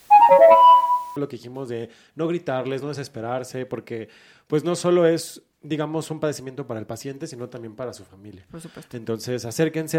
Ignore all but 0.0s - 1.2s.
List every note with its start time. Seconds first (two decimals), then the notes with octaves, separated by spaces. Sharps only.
0.11 G#5
0.20 A#5
0.30 C#5
0.40 E5
0.49 B5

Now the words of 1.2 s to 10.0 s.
lo que dijimos de no gritarles, no desesperarse, porque pues no solo es, digamos, un padecimiento para el paciente, sino también para su familia. Por supuesto. Entonces, acérquense,